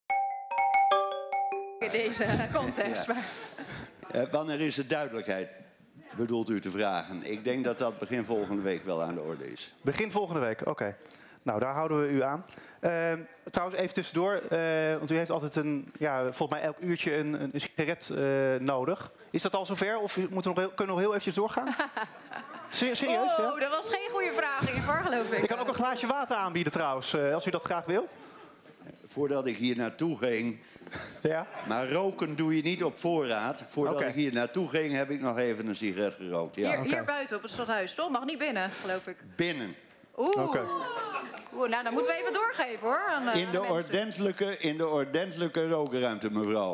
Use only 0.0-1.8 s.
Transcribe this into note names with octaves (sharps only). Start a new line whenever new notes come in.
C#5 G5
F#5
C#5 A#5
G5
F#5 G5
G4 D5 D6
C#5
G5
G4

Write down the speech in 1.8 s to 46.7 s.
in deze context. Ja. Uh, wanneer is er duidelijkheid? Bedoelt u te vragen? Ik denk dat dat begin volgende week wel aan de orde is. Begin volgende week, oké. Okay. Nou, daar houden we u aan. Uh, trouwens, even tussendoor, uh, want u heeft altijd een, ja, volgens mij elk uurtje een, een sigaret uh, nodig. Is dat al zover of moeten we nog heel, kunnen we nog heel eventjes doorgaan? Serieus? Oh, ja? dat was geen goede vraag hiervoor, geloof ik. Ik kan ook een glaasje water aanbieden trouwens, eh, als u dat graag wil. Voordat ik hier naartoe ging, ja? Maar roken doe je niet op voorraad. Voordat okay. ik hier naartoe ging, heb ik nog even een sigaret gerookt. Ja. Hier, hier buiten op het stadhuis, toch? Mag niet binnen, geloof ik. Binnen. Oeh. Okay. Oeh, nou, dan moeten we even doorgeven hoor. Aan, uh, in, de ordentelijke, in de ordentelijke rookruimte, mevrouw.